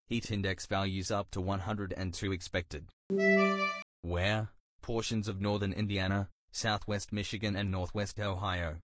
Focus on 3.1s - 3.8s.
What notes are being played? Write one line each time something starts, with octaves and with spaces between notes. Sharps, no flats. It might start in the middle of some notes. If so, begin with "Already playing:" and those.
Already playing: G3
E5
D5
D5